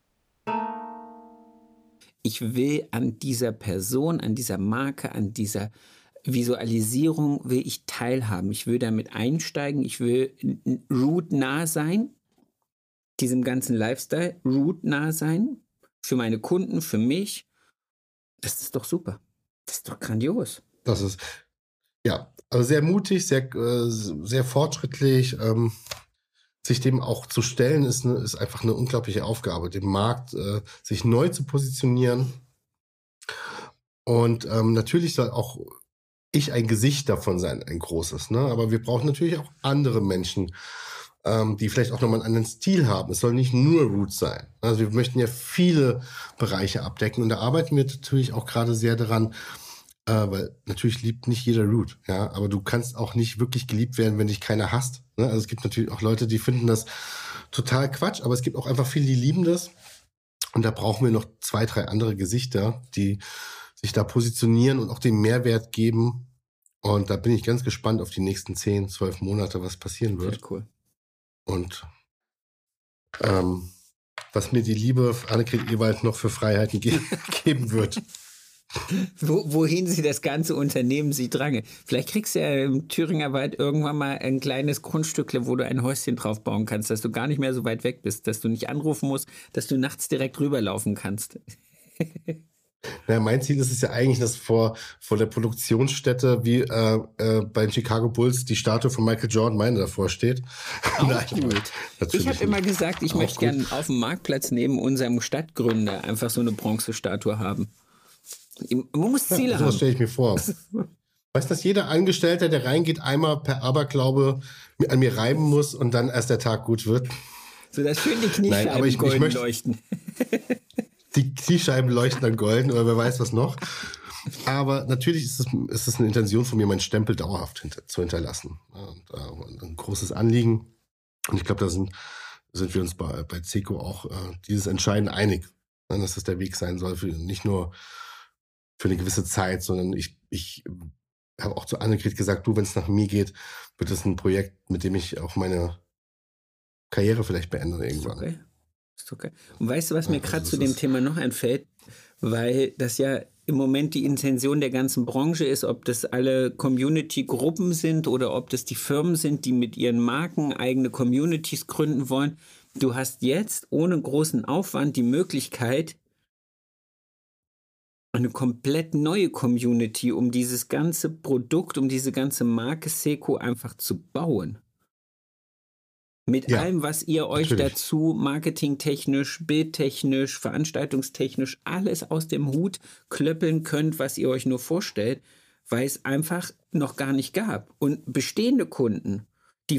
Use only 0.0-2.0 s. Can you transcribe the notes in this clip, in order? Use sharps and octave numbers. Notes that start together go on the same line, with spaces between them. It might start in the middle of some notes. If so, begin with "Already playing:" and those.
A3 A#3 D#4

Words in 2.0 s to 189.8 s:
Ich will an dieser Person, an dieser Marke, an dieser Visualisierung will ich teilhaben. Ich will damit einsteigen. Ich will root nah sein, diesem ganzen Lifestyle root nah sein. Für meine Kunden, für mich. Das ist doch super. Das ist doch grandios. Das ist, ja, also sehr mutig, sehr, äh, sehr fortschrittlich. Ähm, sich dem auch zu stellen, ist, eine, ist einfach eine unglaubliche Aufgabe, dem Markt äh, sich neu zu positionieren. Und ähm, natürlich soll auch ich ein Gesicht davon sein, ein großes. Ne? Aber wir brauchen natürlich auch andere Menschen, ähm, die vielleicht auch nochmal einen anderen Stil haben. Es soll nicht nur Root sein. Also wir möchten ja viele Bereiche abdecken und da arbeiten wir natürlich auch gerade sehr daran, äh, weil natürlich liebt nicht jeder Root, ja, aber du kannst auch nicht wirklich geliebt werden, wenn dich keiner hasst. Ne? Also es gibt natürlich auch Leute, die finden das total Quatsch, aber es gibt auch einfach viele, die lieben das. Und da brauchen wir noch zwei, drei andere Gesichter, die sich da positionieren und auch den Mehrwert geben. Und da bin ich ganz gespannt auf die nächsten zehn, zwölf Monate, was passieren wird. Sehr cool. Und ähm, was mir die liebe Annegret Ewald noch für Freiheiten ge geben wird. Wo, wohin sie das ganze Unternehmen sie drange. Vielleicht kriegst du ja im Thüringer Wald irgendwann mal ein kleines Grundstückle, wo du ein Häuschen drauf bauen kannst, dass du gar nicht mehr so weit weg bist, dass du nicht anrufen musst, dass du nachts direkt rüberlaufen kannst. Ja, mein Ziel ist es ja eigentlich, dass vor, vor der Produktionsstätte wie äh, äh, bei den Chicago Bulls die Statue von Michael Jordan meine davor steht. Auch Nein, gut. Ich habe immer gesagt, ich möchte gerne auf dem Marktplatz neben unserem Stadtgründer einfach so eine Bronzestatue haben. Man muss Ziele ja, haben. Das stelle ich mir vor. Weißt du, dass jeder Angestellter, der reingeht, einmal per Aberglaube an mir reiben muss und dann erst der Tag gut wird? So, das schön die Kniescheiben Nein, aber ich, ich möchte, leuchten. die Kniescheiben leuchten dann golden oder wer weiß was noch. Aber natürlich ist es, ist es eine Intention von mir, meinen Stempel dauerhaft hinter, zu hinterlassen. Und, äh, ein großes Anliegen. Und ich glaube, da sind, sind wir uns bei, bei CECO auch äh, dieses Entscheiden einig, ne, dass das der Weg sein soll, für, nicht nur für eine gewisse Zeit, sondern ich, ich habe auch zu Annegret gesagt, du, wenn es nach mir geht, wird es ein Projekt, mit dem ich auch meine Karriere vielleicht beende irgendwann. Okay. Ist okay. Und weißt du, was mir gerade zu dem Thema noch einfällt? Weil das ja im Moment die Intention der ganzen Branche ist, ob das alle Community-Gruppen sind oder ob das die Firmen sind, die mit ihren Marken eigene Communities gründen wollen. Du hast jetzt ohne großen Aufwand die Möglichkeit, eine komplett neue Community um dieses ganze Produkt, um diese ganze Marke Seco einfach zu bauen. Mit ja, allem, was ihr euch natürlich. dazu marketingtechnisch, bildtechnisch, veranstaltungstechnisch alles aus dem Hut klöppeln könnt, was ihr euch nur vorstellt, weil es einfach noch gar nicht gab. Und bestehende Kunden, die